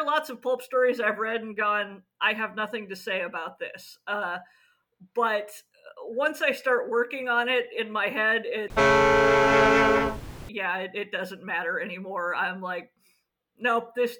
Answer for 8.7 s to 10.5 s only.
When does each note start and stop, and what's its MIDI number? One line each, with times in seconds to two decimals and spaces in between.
8.78 10.13 49
8.78 10.13 57